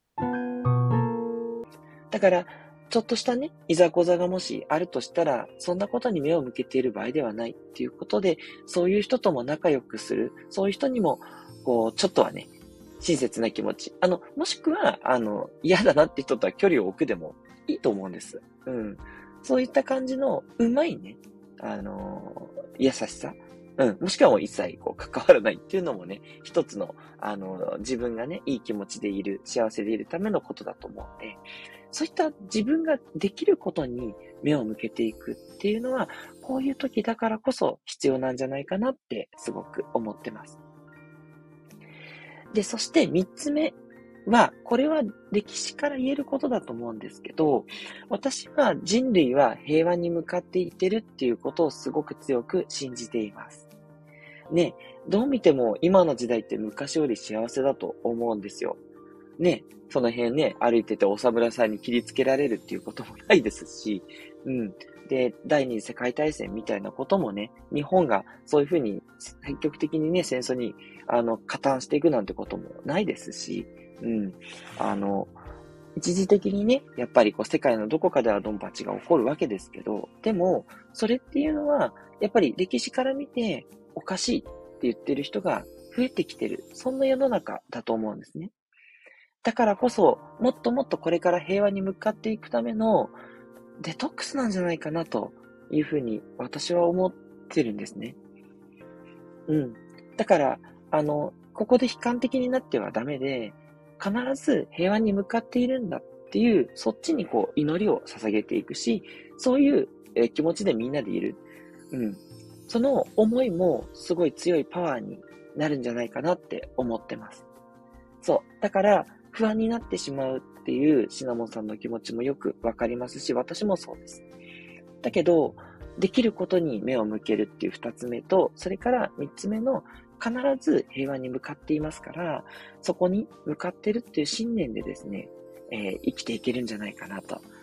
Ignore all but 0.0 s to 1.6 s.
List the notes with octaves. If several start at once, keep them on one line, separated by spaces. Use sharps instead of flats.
B3 F4 A5
G6 G#6 D#7
B2 C#6 D#6
A#3 A4 A#4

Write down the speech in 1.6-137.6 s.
だから、ちょっとしたね、いざこざがもしあるとしたら、そんなことに目を向けている場合ではないっていうことで、そういう人とも仲良くする、そういう人にも、こう、ちょっとはね、親切な気持ち。あの、もしくは、あの、嫌だなって人とは距離を置くでもいいと思うんです。うん。そういった感じの、うまいね、あの、優しさ。うん。もしくはもう一切こう関わらないっていうのもね、一つの、あの、自分がね、いい気持ちでいる、幸せでいるためのことだと思うので、そういった自分ができることに目を向けていくっていうのは、こういう時だからこそ必要なんじゃないかなってすごく思ってます。で、そして三つ目は、これは歴史から言えることだと思うんですけど、私は人類は平和に向かっていってるっていうことをすごく強く信じています。ね、どう見ても今の時代って昔より幸せだと思うんですよ。ね、その辺ね、歩いててお侍さんに切りつけられるっていうこともないですし、うん。で、第二次世界大戦みたいなこともね、日本がそういうふうに積極的にね、戦争に、あの、加担していくなんてこともないですし、うん。あの、一時的にね、やっぱりこう世界のどこかではドンパチが起こるわけですけど、でも、それっていうのは、やっぱり歴史から見ておかしいって言ってる人が増えてきてる。そんな世の中だと思うんですね。だからこそ、もっともっとこれから平和に向かっていくためのデトックスなんじゃないかなというふうに私は思ってるんですね。うん。だから、あの、ここで悲観的になってはダメで、必ず平和に向かっているんだっていう、そっちにこう祈りを捧げていくし、そういう気持ちでみんなでいる。うん。その思いもすごい強いパワーになるんじゃないかなって思ってます。そう。だから、不安になってしまうっていうシナモンさんの気持ちもよくわかりますし、私もそうです。だけど、できることに目を向けるっていう二つ目と、それから三つ目の必ず平和に向かっていますから、そこに向かってるっていう信念でですね、えー、生きていけるんじゃないかなと